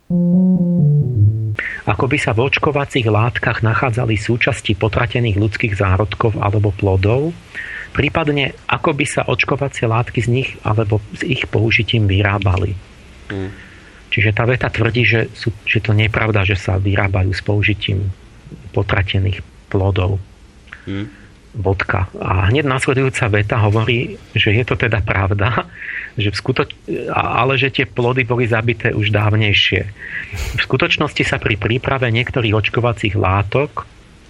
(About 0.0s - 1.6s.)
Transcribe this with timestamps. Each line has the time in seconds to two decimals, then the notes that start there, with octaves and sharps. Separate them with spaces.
0.10 F3
0.33 F#3
0.56 F3
0.79 D3
1.02 B2
1.15 G#2
1.25 A2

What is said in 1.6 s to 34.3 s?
ako by sa v očkovacích látkach nachádzali súčasti potratených ľudských zárodkov alebo plodov, prípadne ako by sa očkovacie látky z nich alebo s ich použitím vyrábali. Hmm. Čiže tá veta tvrdí, že, sú, že to nie je pravda, že sa vyrábajú s použitím potratených plodov. Hmm bodka. A hneď následujúca veta hovorí, že je to teda pravda, že v skutoč- ale že tie plody boli zabité už dávnejšie. V skutočnosti sa pri príprave niektorých očkovacích látok